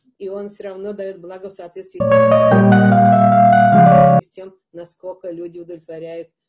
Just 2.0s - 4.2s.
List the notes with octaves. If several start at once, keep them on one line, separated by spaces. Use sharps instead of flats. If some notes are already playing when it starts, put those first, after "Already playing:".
Already playing: A#2 F#3 A3 C#5 D5
C#5
D#5
A#2 G3 A#3 G5
F#5
F5
E5
F5
F#5
C#3 F3 G#3 F5
D5
C#5